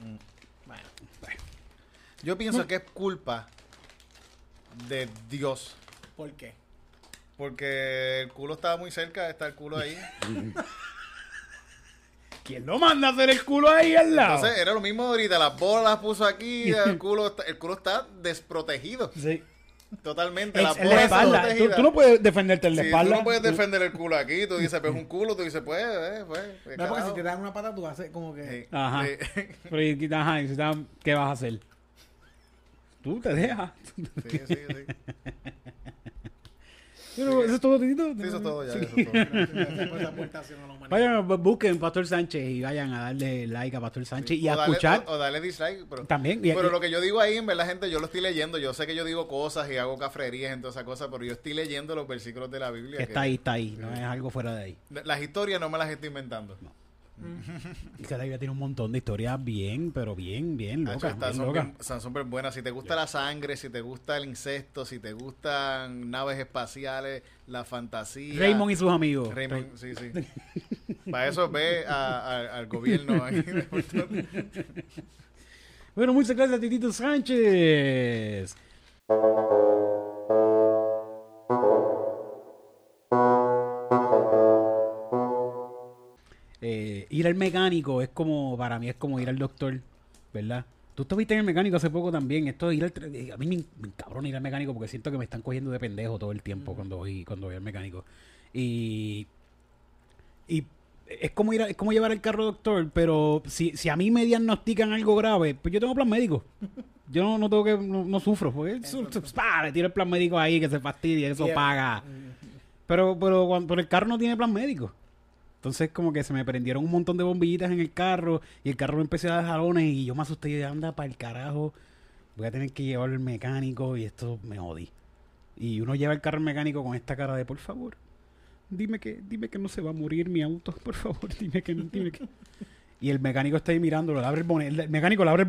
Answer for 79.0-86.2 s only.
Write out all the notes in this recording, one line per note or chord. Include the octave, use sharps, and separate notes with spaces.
A2
A2
A2
G#2
A2
B2
G#2
A2
B2
B2
A2
A2
B2